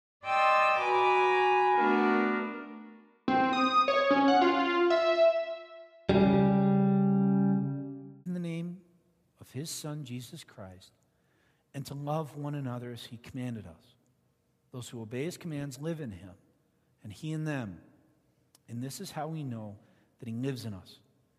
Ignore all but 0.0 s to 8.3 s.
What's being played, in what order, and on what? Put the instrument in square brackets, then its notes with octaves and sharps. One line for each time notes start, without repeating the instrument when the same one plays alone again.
[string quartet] D5 D#5 G5 C6 E6 A6
F#4 B4 G#5 A#5 B5 D6
A3 B3 D4 F#4 A#4
[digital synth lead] C4
D#6
C#5
C#4
F#5
F4
E5
[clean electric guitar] C#3 G3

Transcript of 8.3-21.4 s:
in the name of His Son, Jesus Christ, and to love one another as He commanded us. Those who obey His commands live in Him, and He in them. And this is how we know that He lives in us.